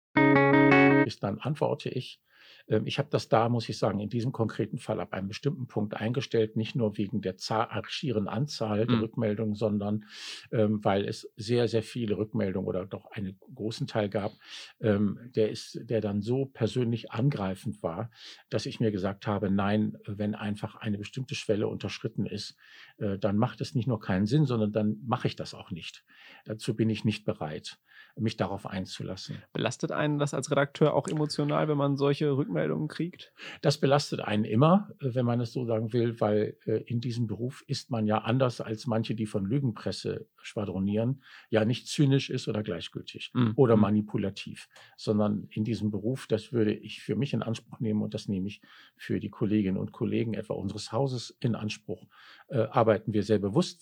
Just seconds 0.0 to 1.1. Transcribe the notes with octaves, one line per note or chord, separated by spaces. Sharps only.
C#3 D#4
C#4
D#4
C#4 F#4
D#4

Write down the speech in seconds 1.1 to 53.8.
ist, dann antworte ich. Ähm, ich habe das da, muss ich sagen, in diesem konkreten Fall ab einem bestimmten Punkt eingestellt, nicht nur wegen der schieren Anzahl der mhm. Rückmeldungen, sondern ähm, weil es sehr, sehr viele Rückmeldungen oder doch einen großen Teil gab, ähm, der ist, der dann so persönlich angreifend war, dass ich mir gesagt habe, nein, wenn einfach eine bestimmte Schwelle unterschritten ist, äh, dann macht es nicht nur keinen Sinn, sondern dann mache ich das auch nicht. Dazu bin ich nicht bereit mich darauf einzulassen. Belastet einen das als Redakteur auch emotional, wenn man solche Rückmeldungen kriegt? Das belastet einen immer, äh, wenn man es so sagen will, weil äh, in diesem Beruf ist man ja anders als manche, die von Lügenpresse schwadronieren, ja nicht zynisch ist oder gleichgültig mhm. oder mhm. manipulativ, sondern in diesem Beruf, das würde ich für mich in Anspruch nehmen und das nehme ich für die Kolleginnen und Kollegen etwa unseres Hauses in Anspruch, äh, arbeiten wir sehr bewusst.